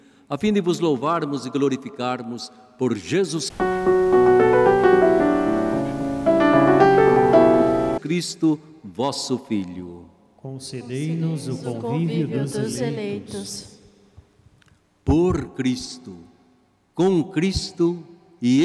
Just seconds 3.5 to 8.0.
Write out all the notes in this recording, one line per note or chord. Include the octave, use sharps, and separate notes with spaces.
F#3 F#4
F#3 F#4
B2 F#4
F#4
B2 A4
B4
F#3 G4
F#4
F#3
E4
F#3 D4
A2
C#3
C#3
G3 E4
D4
C#3 E4
F#4
F#3 G4
A4
B2
G4
B2 E4
B2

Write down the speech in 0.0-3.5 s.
a fim de vos louvarmos e glorificarmos por Jesus